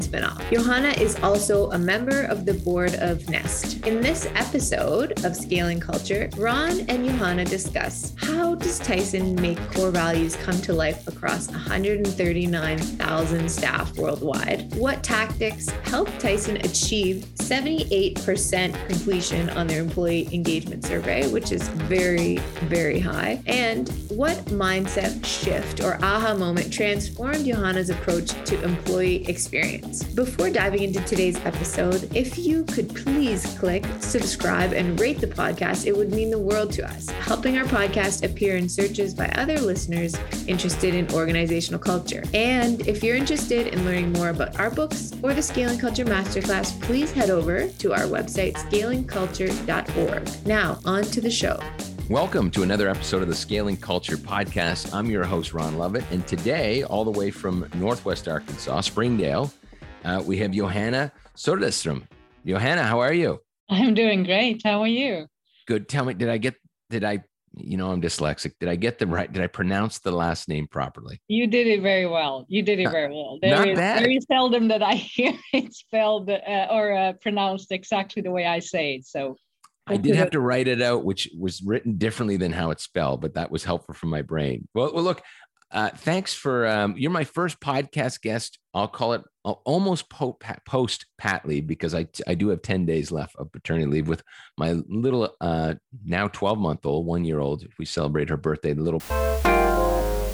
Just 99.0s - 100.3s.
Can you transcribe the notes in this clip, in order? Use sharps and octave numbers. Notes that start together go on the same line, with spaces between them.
C#2 A3 C5
G1 D#3 F#3 G#3 A#3 F4 G4 G5
G#2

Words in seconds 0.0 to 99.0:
spinoff. Johanna is also a member of the board of Nest. In this episode of Scaling Culture, Ron and Johanna discuss how does Tyson make core values come to life across 139,000 staff worldwide? What tactics help Tyson achieve 78% completion on their employee engagement survey, which is very, very high? And what mindset shift or aha moment transformed Johanna's approach to employee experience? Before diving into today's episode, if you could please click subscribe and rate the podcast, it would mean the world to us, helping our podcast appear in searches by other listeners interested in organizational culture. And if you're interested in learning more about our books or the Scaling Culture Masterclass, please head over to our website, scalingculture.org. Now, on to the show. Welcome to another episode of the Scaling Culture Podcast. I'm your host, Ron Lovett. And today, all the way from Northwest Arkansas, Springdale, uh, we have Johanna Soderstrom. Johanna, how are you? I'm doing great. How are you? Good. Tell me, did I get, did I, you know, I'm dyslexic. Did I get the right, did I pronounce the last name properly? You did it very well. You did it Not- very well. not There is bad. very seldom that I hear it spelled uh, or uh, pronounced exactly the way I say it. So I did have to write it out, which was written differently than how it's spelled, but that was helpful for my brain. Well, well look, uh, thanks for um, you're my first podcast guest. I'll call it almost po- post pat leave because I I do have ten days left of paternity leave with my little uh, now twelve month old, one year old. We celebrate her birthday, the little